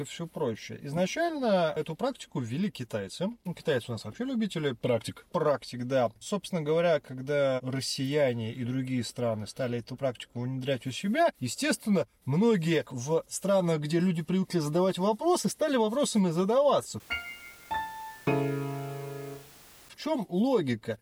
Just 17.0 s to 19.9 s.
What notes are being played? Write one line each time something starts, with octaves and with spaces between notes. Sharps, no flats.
F6 C7 C#7 F7
A5 A6
C#3 E4 A4 D#7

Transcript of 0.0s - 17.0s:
все прочее. Изначально эту практику ввели китайцы. Ну, китайцы у нас вообще любители практик. Практик, да. Собственно говоря, когда россияне и другие страны стали эту практику внедрять у себя, естественно, многие в странах, где люди привыкли задавать вопросы, стали вопросами задаваться.